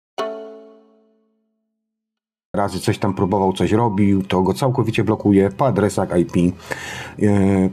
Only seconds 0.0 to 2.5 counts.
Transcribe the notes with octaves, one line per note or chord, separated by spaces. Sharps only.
A3 C#4 F#5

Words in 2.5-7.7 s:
razy coś tam próbował, coś robił, to go całkowicie blokuje po adresach IP. e,